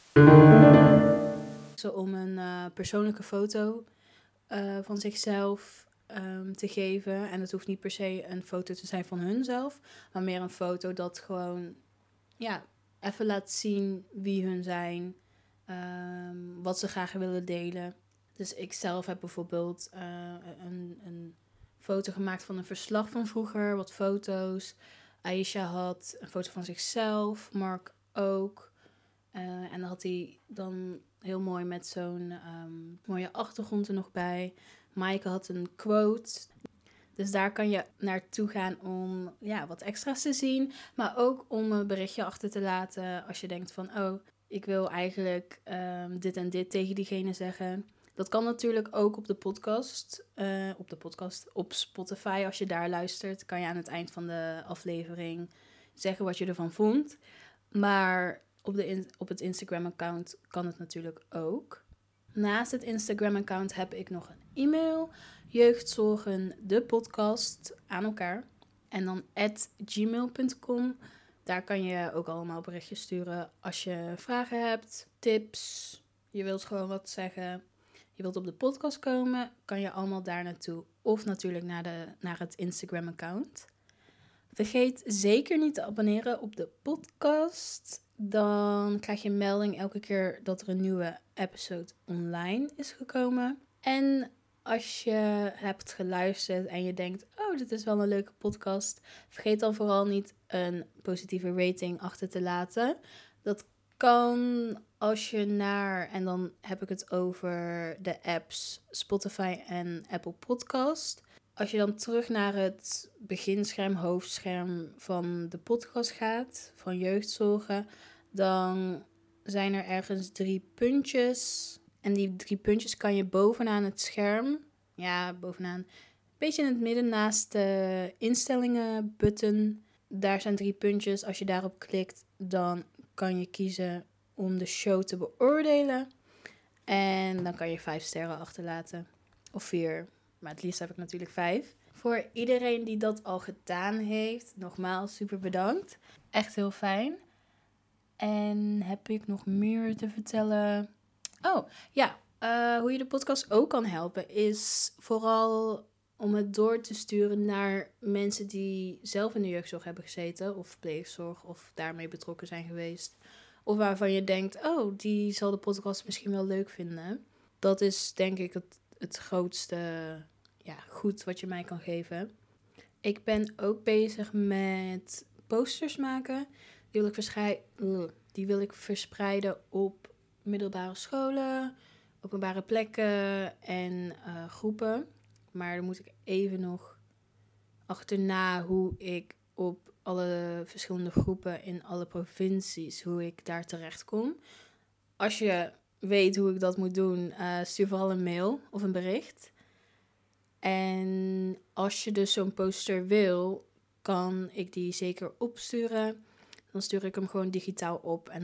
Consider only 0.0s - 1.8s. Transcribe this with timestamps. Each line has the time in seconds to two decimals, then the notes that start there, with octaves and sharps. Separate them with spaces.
0.16 D3
0.27 D#3
0.51 A3
0.62 D4
0.73 D4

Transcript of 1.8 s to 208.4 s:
ze om een uh, persoonlijke foto uh, van zichzelf um, te geven. En het hoeft niet per se een foto te zijn van hunzelf, maar meer een foto dat gewoon ja, even laat zien wie hun zijn, um, wat ze graag willen delen. Dus ik zelf heb bijvoorbeeld uh, een, een foto gemaakt van een verslag van vroeger, wat foto's. Aisha had een foto van zichzelf, Mark ook. Uh, en dan had hij dan heel mooi met zo'n um, mooie achtergrond er nog bij. Maaike had een quote. Dus daar kan je naartoe gaan om ja, wat extra's te zien. Maar ook om een berichtje achter te laten als je denkt van... oh, ik wil eigenlijk um, dit en dit tegen diegene zeggen. Dat kan natuurlijk ook op de podcast. Uh, op de podcast, op Spotify. Als je daar luistert, kan je aan het eind van de aflevering zeggen wat je ervan vond. Maar op, de op het Instagram-account kan het natuurlijk ook. Naast het Instagram-account heb ik nog een e-mail. Jeugdzorgen, de podcast, aan elkaar. En dan at gmail.com. Daar kan je ook allemaal berichtjes sturen als je vragen hebt, tips. Je wilt gewoon wat zeggen. Je wilt op de podcast komen, kan je allemaal daar naartoe. Of natuurlijk naar, de, naar het Instagram-account. Vergeet zeker niet te abonneren op de podcast. Dan krijg je een melding elke keer dat er een nieuwe episode online is gekomen. En als je hebt geluisterd en je denkt: Oh, dit is wel een leuke podcast. Vergeet dan vooral niet een positieve rating achter te laten. Dat kan als je naar, en dan heb ik het over de apps Spotify en Apple Podcast. Als je dan terug naar het beginscherm, hoofdscherm van de podcast gaat, van jeugdzorgen, dan zijn er ergens drie puntjes. En die drie puntjes kan je bovenaan het scherm, ja, bovenaan, een beetje in het midden naast de instellingen button. Daar zijn drie puntjes. Als je daarop klikt, dan kan je kiezen om de show te beoordelen. En dan kan je vijf sterren achterlaten. Of vier. Maar het liefst heb ik natuurlijk vijf. Voor iedereen die dat al gedaan heeft, nogmaals super bedankt. Echt heel fijn. En heb ik nog meer te vertellen? Oh, ja. Uh, hoe je de podcast ook kan helpen is vooral om het door te sturen naar mensen die zelf in de jeugdzorg hebben gezeten, of pleegzorg, of daarmee betrokken zijn geweest. Of waarvan je denkt, oh, die zal de podcast misschien wel leuk vinden. Dat is denk ik het, het grootste ja, goed wat je mij kan geven. Ik ben ook bezig met posters maken. Die wil ik, verschij- die wil ik verspreiden op middelbare scholen, openbare plekken en uh, groepen. Maar dan moet ik even nog achterna hoe ik op alle verschillende groepen in alle provincies hoe ik daar terecht kom. Als je weet hoe ik dat moet doen, uh, stuur vooral een mail of een bericht. En als je dus zo'n poster wil, kan ik die zeker opsturen. Dan stuur ik hem gewoon digitaal op en